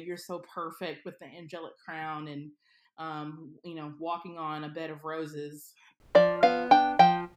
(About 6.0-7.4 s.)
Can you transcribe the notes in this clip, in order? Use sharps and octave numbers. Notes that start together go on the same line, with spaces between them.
F3 D5
B3 F5
D4 G5
F3 G5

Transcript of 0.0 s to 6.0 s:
You're so perfect with the angelic crown and um, you know walking on a bed of roses.